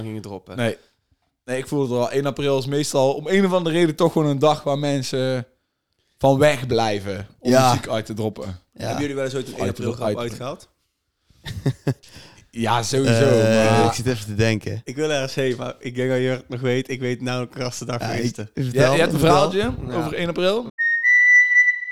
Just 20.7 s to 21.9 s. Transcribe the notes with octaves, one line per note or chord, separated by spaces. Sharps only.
A#6
B6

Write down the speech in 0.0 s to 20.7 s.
gingen droppen. Nee. Nee, ik voel het wel. 1 april is meestal om een of andere reden toch gewoon een dag waar mensen van weg blijven om Ja. muziek uit te droppen. Ja. Hebben jullie wel eens ooit een 1 Uit- april uit- uitgehaald? Ja, sowieso. Eh, maar... Ik zit even te denken. Ik wil ergens heen, maar ik denk dat je het nog weet. Ik weet nou de krasse dag Ja, geweest. ik, Ja, je hebt een verhaaltje Ja. over 1 april?